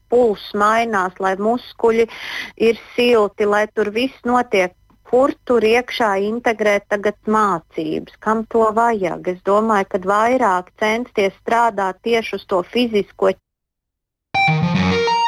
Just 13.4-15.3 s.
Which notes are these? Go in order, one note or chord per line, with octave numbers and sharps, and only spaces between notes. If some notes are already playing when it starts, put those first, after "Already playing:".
G5
D#3
F3
F#2
A#4
A#5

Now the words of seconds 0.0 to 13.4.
pulss mainās, lai muskuļi ir silti, lai tur viss notiek, kur tur iekšā integrēt tagad mācības, kam to vajag. Es domāju, ka vairāk censties strādāt tieši uz to fizisko